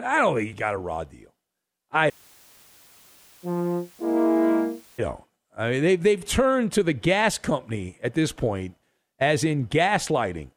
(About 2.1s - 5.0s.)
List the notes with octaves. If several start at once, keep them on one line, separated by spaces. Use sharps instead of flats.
F3
G#3 A#3 E4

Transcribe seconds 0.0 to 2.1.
I don't think he got a raw deal. I